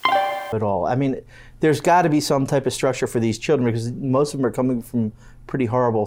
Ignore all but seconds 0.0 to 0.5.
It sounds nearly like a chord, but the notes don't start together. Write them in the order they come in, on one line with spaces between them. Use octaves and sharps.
C6 F5 G5 D5